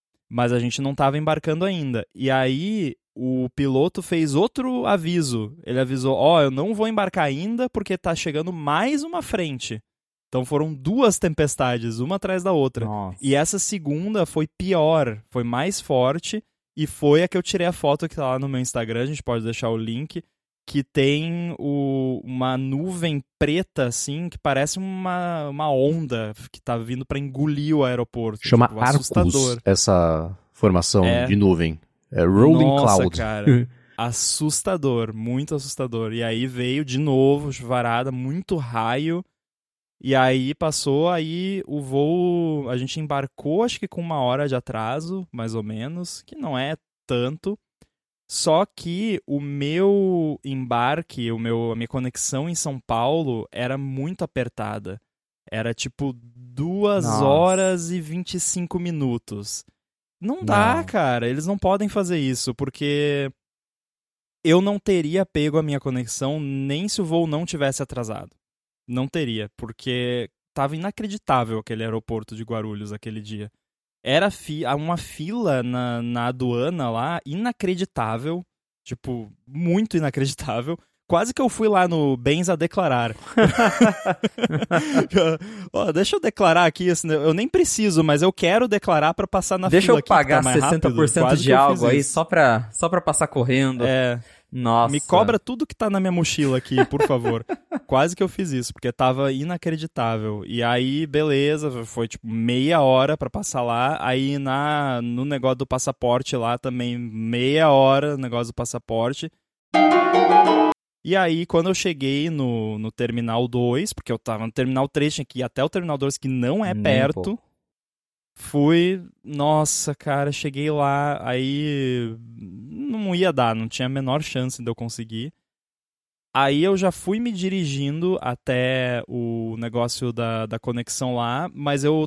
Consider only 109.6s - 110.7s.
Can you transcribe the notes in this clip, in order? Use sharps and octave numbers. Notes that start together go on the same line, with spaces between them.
D#4 E5 F5 G5
F4 F#4 F5
A#4 F#5 G5
G4 B4 G#5
D#4 A4 E5 B5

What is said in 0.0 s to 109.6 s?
mas a gente não estava embarcando ainda. E aí o piloto fez outro aviso. Ele avisou: Ó, oh, eu não vou embarcar ainda porque tá chegando mais uma frente. Então foram duas tempestades, uma atrás da outra. Nossa. E essa segunda foi pior, foi mais forte e foi a que eu tirei a foto que tá lá no meu Instagram, a gente pode deixar o link, que tem o, uma nuvem preta, assim, que parece uma, uma onda que tá vindo para engolir o aeroporto. Chama tipo, Arcus, essa formação é. de nuvem. É Rolling Nossa, Cloud. cara. assustador, muito assustador. E aí veio de novo, chuvarada, muito raio E aí passou, aí o voo. A gente embarcou, acho que com uma hora de atraso, mais ou menos, que não é tanto. Só que o meu embarque, o meu, a minha conexão em São Paulo era muito apertada. Era tipo duas Nossa. horas e 25 minutos. Não dá, não. cara. Eles não podem fazer isso, porque eu não teria pego a minha conexão nem se o voo não tivesse atrasado. Não teria, porque tava inacreditável aquele aeroporto de Guarulhos aquele dia. Era fi uma fila na, na aduana lá, inacreditável. Tipo, muito inacreditável. Quase que eu fui lá no Bens a declarar. oh, deixa eu declarar aqui, assim, eu nem preciso, mas eu quero declarar para passar na deixa fila. Deixa eu pagar tá 60% de algo aí só pra, só pra passar correndo. É. Nossa. Me cobra tudo que tá na minha mochila aqui, por favor. Quase que eu fiz isso, porque tava inacreditável. E aí, beleza, foi tipo meia hora para passar lá. Aí na no negócio do passaporte lá também, meia hora negócio do passaporte.